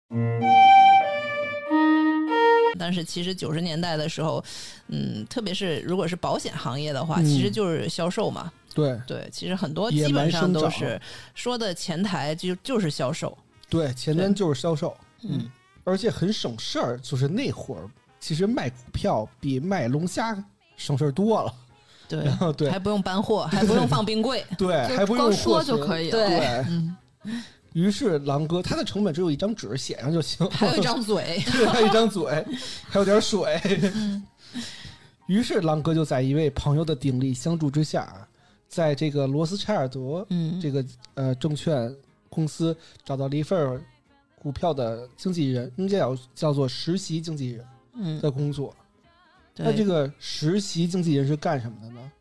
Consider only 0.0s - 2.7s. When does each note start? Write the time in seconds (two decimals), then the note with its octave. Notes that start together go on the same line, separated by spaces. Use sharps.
0.11 A#2
0.44 G5
1.04 D5
1.67 D#4
2.29 A#4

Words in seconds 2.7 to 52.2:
但是其实九十年代的时候，嗯，特别是如果是保险行业的话，嗯其实就是销售嘛。对对，其实很多基本上都是说的前台就就是销售。对，前端就是销售，嗯，而且很省事儿。就是那会儿，其实卖股票比卖龙虾省事儿多了。对然后对还不用搬货， 还不用放冰柜。对，还不用光说就可以了。对对嗯，于是，狼哥他的成本只有一张纸，写上就行，还有一张嘴， 对，还有一张嘴，还有点水。于是狼哥就在一位朋友的鼎力相助之下，在这个罗斯柴尔德嗯，这个呃证券公司找到了一份股票的经纪人，应该叫叫做实习经纪人嗯，的工作。那这个实习经纪人是干什么的呢？